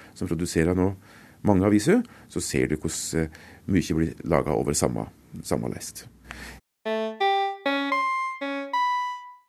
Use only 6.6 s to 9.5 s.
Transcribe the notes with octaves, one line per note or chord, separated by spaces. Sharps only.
A3
G4
C#4
C6
C#4
B5